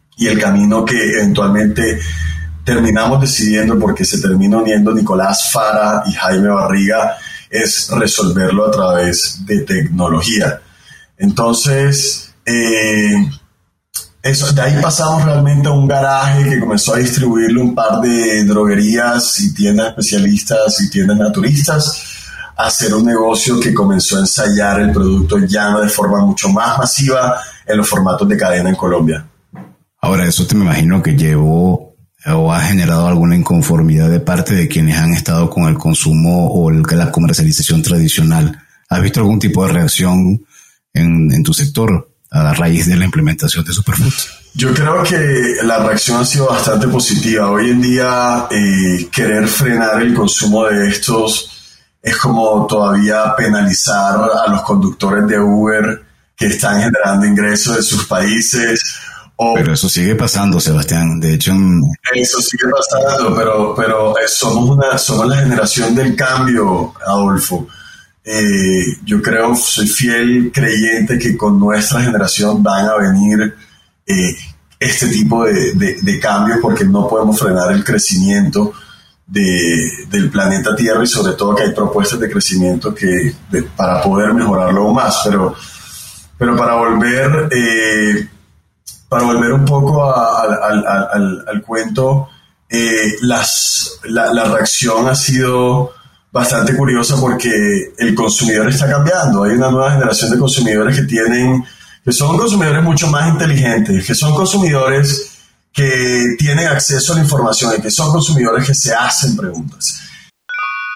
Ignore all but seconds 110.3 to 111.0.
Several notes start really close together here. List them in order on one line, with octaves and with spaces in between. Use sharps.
F#6 D7 D#6 C#6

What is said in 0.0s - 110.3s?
y el camino que eventualmente terminamos decidiendo porque se terminó uniendo Nicolás Fara y Jaime Barriga es resolverlo a través de tecnología. Entonces, eh, de ahí pasamos realmente a un garaje que comenzó a distribuirle un par de droguerías y tiendas especialistas y tiendas naturistas, a hacer un negocio que comenzó a ensayar el producto ya de forma mucho más masiva en los formatos de cadena en Colombia. Ahora, eso te me imagino que llevó o ha generado alguna inconformidad de parte de quienes han estado con el consumo o la comercialización tradicional. ¿Has visto algún tipo de reacción en tu sector a raíz de la implementación de Superfoods? Yo creo que la reacción ha sido bastante positiva. Hoy en día eh, querer frenar el consumo de estos es como todavía penalizar a los conductores de Uber que están generando ingresos de sus países pero eso sigue pasando, Sebastián. De hecho, eso sigue pasando, pero, pero eh, somos, una, somos la generación del cambio, Adolfo. Eh, yo creo, soy fiel creyente que con nuestra generación van a venir eh, este tipo de, de, cambios porque no podemos frenar el crecimiento del planeta Tierra y sobre todo que hay propuestas de crecimiento que para poder mejorarlo más. Pero, pero para volver para volver un poco al, cuento, eh, las, la, reacción ha sido bastante curiosa porque el consumidor está cambiando. Hay una nueva generación de consumidores que tienen, que son consumidores mucho más inteligentes, que son consumidores que tienen acceso a la información y que son consumidores que se hacen preguntas.